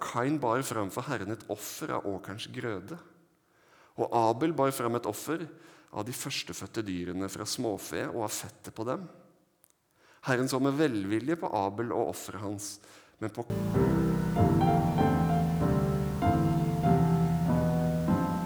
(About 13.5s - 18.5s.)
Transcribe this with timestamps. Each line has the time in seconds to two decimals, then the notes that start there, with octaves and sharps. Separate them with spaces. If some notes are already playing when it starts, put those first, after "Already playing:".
Already playing: A1 A2 G3
13.74 C2 C3 E3 G3 B3
14.36 G1 F2 C3 E3 A3 F5
14.61 G5
14.67 F5
14.98 E2 D3 A3 C4 G5
15.29 F5
15.60 D2 C3 G3 C4
16.22 G1 G2 E3 A3 C4 F5
16.83 E2 C3 F3 F5
17.45 E2 B2 B3
18.08 G2 F3 C4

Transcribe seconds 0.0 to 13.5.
Kain bar fram for Herren et offer av åkerens grøde. Og Abel bar fram et offer av de førstefødte dyrene fra småfe og av fettet på dem. Herren så med velvilje på Abel og offeret hans, men på